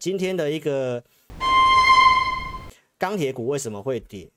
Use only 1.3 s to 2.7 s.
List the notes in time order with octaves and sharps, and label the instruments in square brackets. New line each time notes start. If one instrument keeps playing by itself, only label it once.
[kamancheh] C6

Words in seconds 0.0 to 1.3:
今天的一个